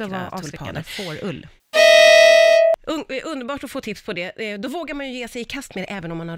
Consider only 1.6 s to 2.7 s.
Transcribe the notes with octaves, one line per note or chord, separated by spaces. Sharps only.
D#5 E5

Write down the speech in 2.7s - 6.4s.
Un, underbart att få tips på det. Eh, Då vågar man ju ge sig i kast med det, även om man har